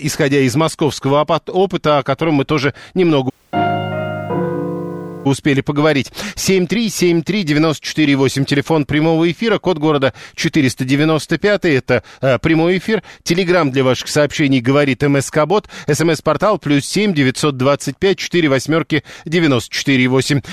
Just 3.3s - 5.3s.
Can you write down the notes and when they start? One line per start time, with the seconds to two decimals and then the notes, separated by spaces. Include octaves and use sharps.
3.53 G#2 D#3 F#3 F5
3.92 D#5
4.30 D3 F3 B4